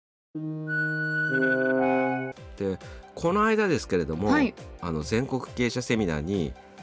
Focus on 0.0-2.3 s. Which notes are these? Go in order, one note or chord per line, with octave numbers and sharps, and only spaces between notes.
D#3
F#6
C3
F#5 G#5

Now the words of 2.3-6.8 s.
でこの間ですけれども、はい。あの全国経営者セミナーに